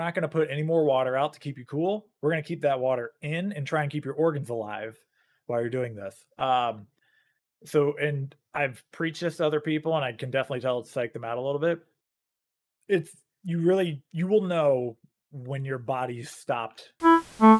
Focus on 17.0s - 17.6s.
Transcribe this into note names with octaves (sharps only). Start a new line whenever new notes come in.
E4
A3